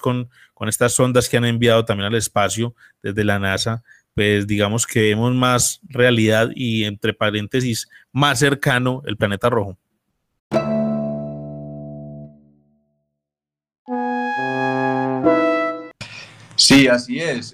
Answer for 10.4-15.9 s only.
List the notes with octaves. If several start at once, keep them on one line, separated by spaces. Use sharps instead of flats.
D2 E4 E5
B3 G#5
C3
D#4 E4 B4 E5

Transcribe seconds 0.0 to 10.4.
con, con estas sondas que han enviado también al espacio desde la NASA, pues digamos que vemos más realidad y entre paréntesis más cercano el planeta rojo.